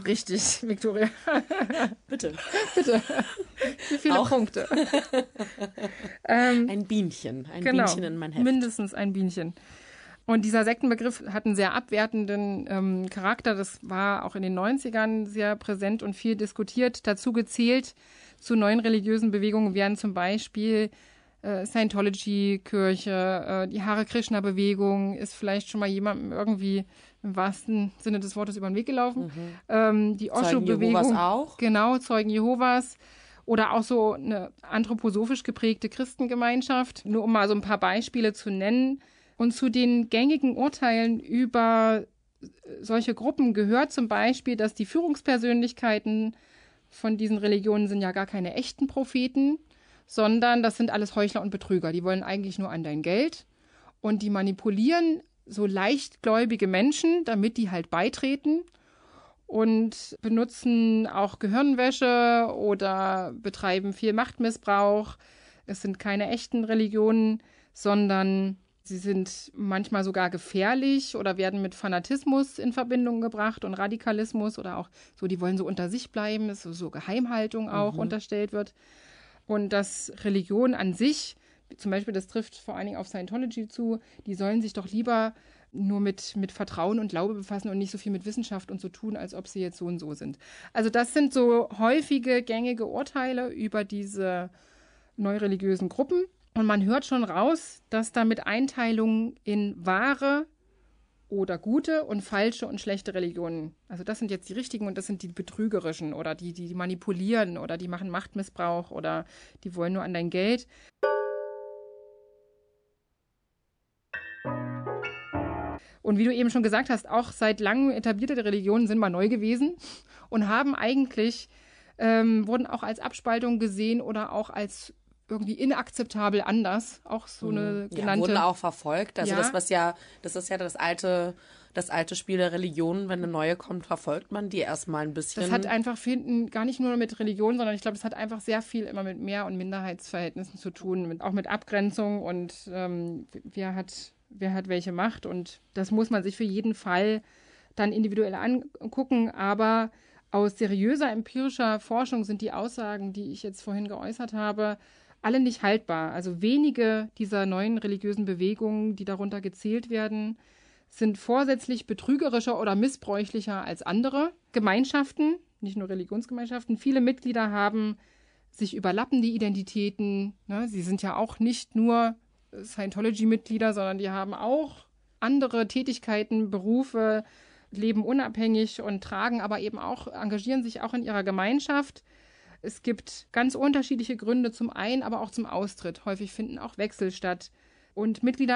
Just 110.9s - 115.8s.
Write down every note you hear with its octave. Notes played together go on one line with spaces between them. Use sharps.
G#4 C5 D5 A5
G6 A6 A#6 E7
B2 D4 C#5 B5 D#6
F#4 G#4 A4 B4 C#5
F6 A6 C#7 E7 F7
D#1 A#1 D4 E4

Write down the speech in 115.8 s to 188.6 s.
Und wie du eben schon gesagt hast, auch seit langem etablierte Religionen sind mal neu gewesen und haben eigentlich, ähm, wurden auch als Abspaltung gesehen oder auch als irgendwie inakzeptabel anders. Auch so eine mhm. genannte. Ja, wurden auch verfolgt. Also ja. das, was ja, das ist ja das alte, das alte Spiel der Religion. Wenn eine neue kommt, verfolgt man die erstmal ein bisschen. Das hat einfach finden gar nicht nur mit Religion, sondern ich glaube, es hat einfach sehr viel immer mit Mehr- und Minderheitsverhältnissen zu tun, mit, auch mit Abgrenzung und ähm, wer hat, wer hat welche Macht. Und das muss man sich für jeden Fall dann individuell angucken. Aber aus seriöser empirischer Forschung sind die Aussagen, die ich jetzt vorhin geäußert habe, alle nicht haltbar. Also wenige dieser neuen religiösen Bewegungen, die darunter gezählt werden, sind vorsätzlich betrügerischer oder missbräuchlicher als andere Gemeinschaften, nicht nur Religionsgemeinschaften. Viele Mitglieder haben sich überlappende Identitäten. Ne? Sie sind ja auch nicht nur Scientology-Mitglieder, sondern die haben auch andere Tätigkeiten, Berufe, leben unabhängig und tragen aber eben auch, engagieren sich auch in ihrer Gemeinschaft. Es gibt ganz unterschiedliche Gründe zum Ein-, aber auch zum Austritt. Häufig finden auch Wechsel statt. Und Mitglieder